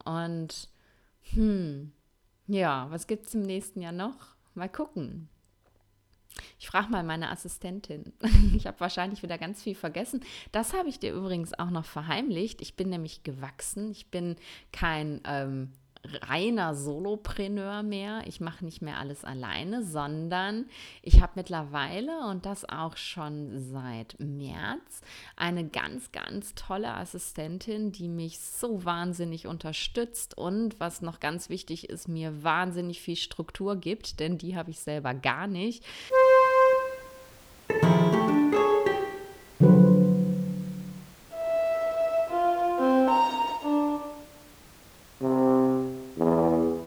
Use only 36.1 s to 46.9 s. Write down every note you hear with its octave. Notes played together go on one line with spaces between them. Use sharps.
C5
A4
D#3 F3 E4 G4 G#4
A3 G4
D4
G#4 A4 C#5
G4
D3 F3 F#3 F#4 B4 C5
E5
F4
C4
A#5
D4
C3
E2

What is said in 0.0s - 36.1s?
Und hm, ja, was gibt es im nächsten Jahr noch? Mal gucken. Ich frage mal meine Assistentin. Ich habe wahrscheinlich wieder ganz viel vergessen. Das habe ich dir übrigens auch noch verheimlicht. Ich bin nämlich gewachsen. Ich bin kein ähm, reiner Solopreneur mehr. Ich mache nicht mehr alles alleine, sondern ich habe mittlerweile und das auch schon seit März eine ganz, ganz tolle Assistentin, die mich so wahnsinnig unterstützt und was noch ganz wichtig ist, mir wahnsinnig viel Struktur gibt, denn die habe ich selber gar nicht.